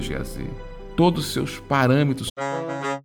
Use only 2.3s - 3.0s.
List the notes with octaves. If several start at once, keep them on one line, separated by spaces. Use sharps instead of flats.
C#3
E3
C#3
C#3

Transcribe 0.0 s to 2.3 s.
Geazi. Todos os seus parâmetros